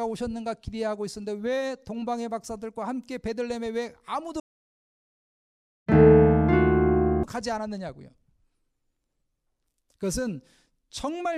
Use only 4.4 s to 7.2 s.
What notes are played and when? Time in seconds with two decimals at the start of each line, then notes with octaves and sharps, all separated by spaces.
5.88 D#2 A3
6.48 F4 F#4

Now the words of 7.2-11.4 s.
가지 않았느냐고요. 그것은 정말